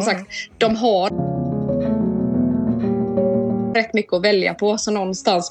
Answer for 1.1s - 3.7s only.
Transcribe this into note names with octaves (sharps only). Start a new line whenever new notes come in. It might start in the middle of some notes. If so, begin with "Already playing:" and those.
Already playing: E2 F3 G#3 D5
C#3
E2
G#3
E2 C#5
A3
F#3
B2
E2
A3
A#2
G3
A#2
G3 C#5
A#2
G3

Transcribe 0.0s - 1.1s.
sagt, de har